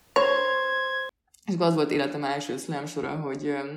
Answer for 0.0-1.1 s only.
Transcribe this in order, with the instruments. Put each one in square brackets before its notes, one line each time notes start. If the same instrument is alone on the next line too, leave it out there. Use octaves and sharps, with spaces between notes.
[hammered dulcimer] C5 [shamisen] C#5 [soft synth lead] G#6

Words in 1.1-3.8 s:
és az volt életem első slam sora, hogy